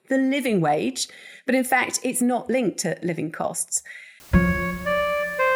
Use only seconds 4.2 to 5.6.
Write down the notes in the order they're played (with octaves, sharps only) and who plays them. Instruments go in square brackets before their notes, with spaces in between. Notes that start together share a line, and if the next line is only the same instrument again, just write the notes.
[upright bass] F3 [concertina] C#5
[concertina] D5
C5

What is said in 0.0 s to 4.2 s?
the living wage. But in fact, it's not linked to living costs.